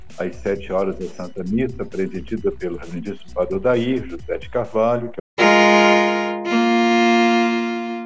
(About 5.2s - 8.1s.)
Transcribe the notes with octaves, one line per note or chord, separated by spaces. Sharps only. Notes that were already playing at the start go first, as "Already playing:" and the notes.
G#3 F4 A#4
A#3 F4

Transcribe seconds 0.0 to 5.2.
às 7 horas a Santa Missa, presidida pelo reverendíssimo Padre Odair, José de Carvalho, que